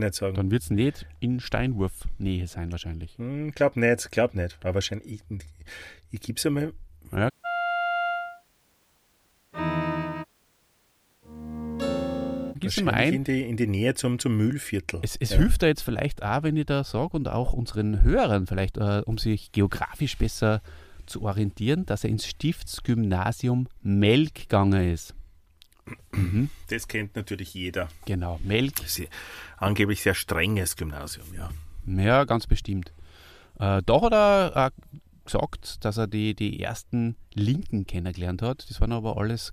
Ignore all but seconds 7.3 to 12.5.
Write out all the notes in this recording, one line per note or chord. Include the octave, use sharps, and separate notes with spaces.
F5
E2 D#3 D#4 E4
D#2 A#3
F2 C4 A4 C#5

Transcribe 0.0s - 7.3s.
nicht sagen. dann wird es nicht in Steinwurf-Nähe sein, wahrscheinlich. Hm, glaub nicht, glaub nicht. Aber wahrscheinlich, ich, ich gebe es einmal, Ja,